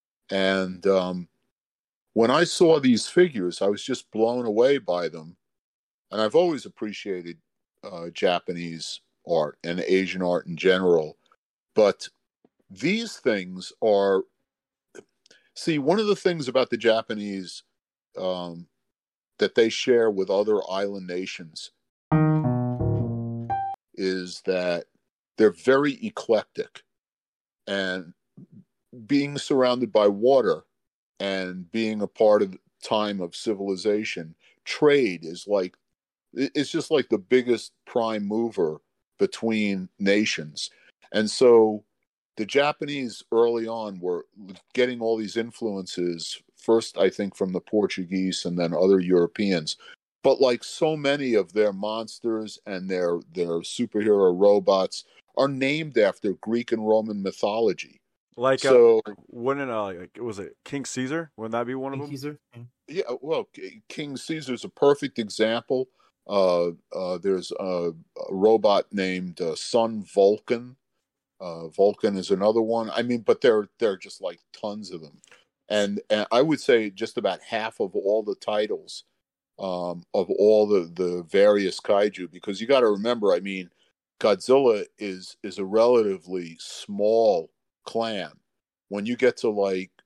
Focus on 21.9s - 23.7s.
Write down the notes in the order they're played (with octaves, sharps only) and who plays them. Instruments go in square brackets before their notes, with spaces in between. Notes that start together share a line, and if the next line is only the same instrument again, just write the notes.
[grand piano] D#3
B2
D1
A#2
G5